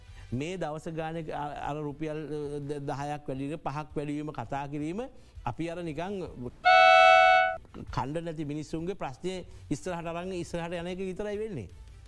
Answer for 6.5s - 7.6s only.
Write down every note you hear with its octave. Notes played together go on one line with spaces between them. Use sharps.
E5 F#5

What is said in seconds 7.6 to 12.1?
කණ්ඩ නැති මිනිස්සුන්ගේ ප්‍රශ්නය ඉස්තරහට අරං ඉස්රහට යනක විතරයි වෙන්නේ.